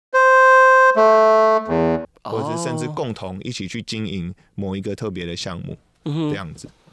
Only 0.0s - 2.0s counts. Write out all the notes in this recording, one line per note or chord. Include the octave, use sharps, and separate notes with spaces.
C5
A3
E2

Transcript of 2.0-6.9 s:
或者甚至共同一起去经营某一个特别的项目，这样子，